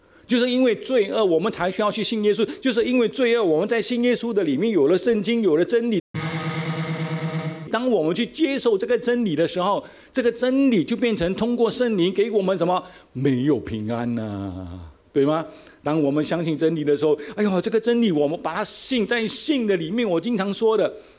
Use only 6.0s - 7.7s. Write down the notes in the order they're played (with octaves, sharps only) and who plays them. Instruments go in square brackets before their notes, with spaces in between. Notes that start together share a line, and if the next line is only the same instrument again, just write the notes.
[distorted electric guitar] D#3 E3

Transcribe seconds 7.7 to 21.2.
当我们去接受这个真理的时候，这个真理就变成通过圣灵给我们什么？没有平安呐，对吗？当我们相信真理的时候，哎呦，这个真理我们把它信在信的里面。我经常说的，